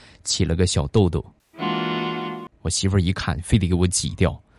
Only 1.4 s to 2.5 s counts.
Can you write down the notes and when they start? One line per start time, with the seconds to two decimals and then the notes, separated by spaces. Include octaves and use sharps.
1.55 E3 G#3 A#3 D4 F4 F#4